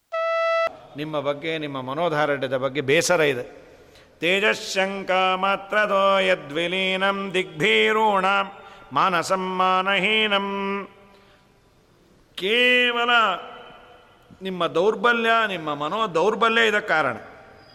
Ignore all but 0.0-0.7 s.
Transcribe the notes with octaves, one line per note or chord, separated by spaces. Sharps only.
E5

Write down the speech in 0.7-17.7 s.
ನಿಮ್ಮ ಬಗ್ಗೆ, ನಿಮ್ಮ ಮನೋಧಾರಢ್ಯದ ಬಗ್ಗೆ ಬೇಸರ ಇದೆ. ತೇಜಶಂಕ ಮಾತ್ರದೋ ಯದ್ವಿಲೀನಂ ದಿಗ್ಭೀರೂಣ ಮಾನಸಮ್ಮಾನಹೀನಂ. ಕೇವಲ ನಿಮ್ಮ ದೌರ್ಬಲ್ಯ, ನಿಮ್ಮ ಮನೋ ದೌರ್ಬಲ್ಯ ಇದಕ್ಕೆ ಕಾರಣ.